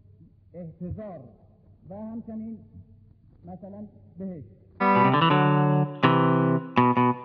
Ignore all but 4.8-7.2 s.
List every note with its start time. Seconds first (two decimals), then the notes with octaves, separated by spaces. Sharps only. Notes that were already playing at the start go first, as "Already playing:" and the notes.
Already playing: G3 B3
4.96 B2
5.05 C3
5.14 D3
5.22 E3
5.30 D3 F#3
6.04 C3 E3
6.78 B2
6.97 B2